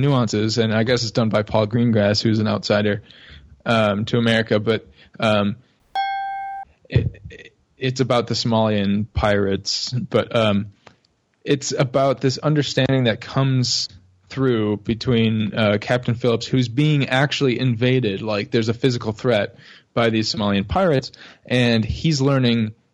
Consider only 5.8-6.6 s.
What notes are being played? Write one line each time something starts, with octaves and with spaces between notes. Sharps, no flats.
G5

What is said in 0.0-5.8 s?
nuances and i guess it's done by paul greengrass who's an outsider um to america but um